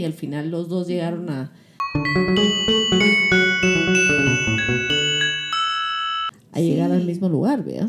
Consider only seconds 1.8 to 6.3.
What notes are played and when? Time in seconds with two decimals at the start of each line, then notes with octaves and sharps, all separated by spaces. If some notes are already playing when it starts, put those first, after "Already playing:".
Already playing: C#6
1.95 D3
2.05 B6
2.16 F#3
2.28 F#3
2.37 G#3 F#7
2.68 A3 F#7
2.92 F#3
3.01 G#3 C#7
3.32 F#3 F#6
3.63 F#3 E7
3.75 E3
3.87 F#3
3.95 E7
4.09 D3
4.18 C#3
4.26 B2 F#7
4.47 A2
4.58 G#6
4.69 B2
4.90 D3 F#7
5.21 G#6
5.53 E6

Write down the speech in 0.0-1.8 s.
al final los dos llegaron a,